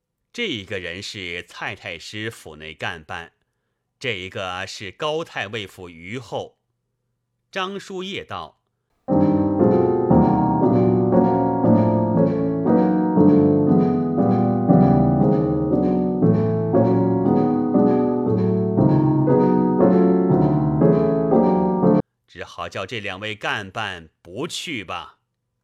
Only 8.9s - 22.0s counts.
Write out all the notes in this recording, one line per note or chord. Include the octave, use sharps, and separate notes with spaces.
G2 D#3 G3 C4
B2 G#3 C4 F4 A4
E2 C3 D#3 G3 A#3
A#2 F#3 B3 D4 G4
A#2 F3 A#3 C#4 F#4
A2 F3 A#3 D4
E3 A3 C#4
F#3 A#3 D#4 F#4 B4
G2 D3 F3 A3
E3 G#3 B3
A#2 G3 B3
D#2 C#3 E3 G3 B3
D#2 D#3 G#3 C4
F#3 B3 D4
A2 E3 A3
A#2 F#3 A#3 C#4 F#4
D#3 G#3 B3
B2 G#3 B3 D4
A2 F#3 A3
C#2 C3 D#3
F#3 B3 D#4 G#4 B4
F#3 A3 C#4 F4 A4
D2 C3 D#3
E3 A3 C#4 E4 G#4
F#3 A#3 D4 G4 C5
D3 F3 A3